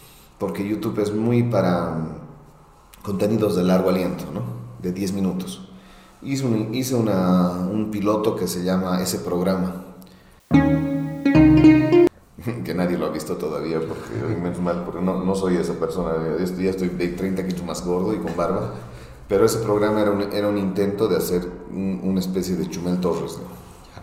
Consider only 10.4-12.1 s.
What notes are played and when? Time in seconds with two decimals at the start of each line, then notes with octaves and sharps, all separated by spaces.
10.51 D#2 D#3 C#4
11.26 C#4
11.35 C2 C3 D#3 D#4
11.57 F4
11.64 D#4
11.92 F4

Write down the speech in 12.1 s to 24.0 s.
que nadie lo ha visto todavía, porque menos mal, porque no, soy esa persona, ya estoy, ya estoy de 30 kilos más gordo y con barba, pero ese programa era un, intento de hacer un- una especie de Chumel Torres, ¿no?